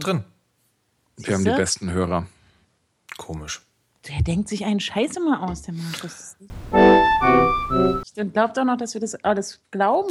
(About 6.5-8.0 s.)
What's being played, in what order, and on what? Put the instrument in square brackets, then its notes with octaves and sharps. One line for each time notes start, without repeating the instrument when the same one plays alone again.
[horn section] G3 B3 E4 A4 [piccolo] A5
[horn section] C3 E3 B3 F#4 [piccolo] D6
[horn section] C3 F#3 [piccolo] E6